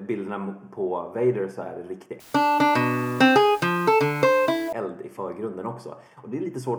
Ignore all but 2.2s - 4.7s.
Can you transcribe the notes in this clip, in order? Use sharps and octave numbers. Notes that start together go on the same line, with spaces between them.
D4
D4
B2
C4
G#4
F3
A4
D3
C5
E4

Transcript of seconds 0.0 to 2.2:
bilderna på Vader så är riktig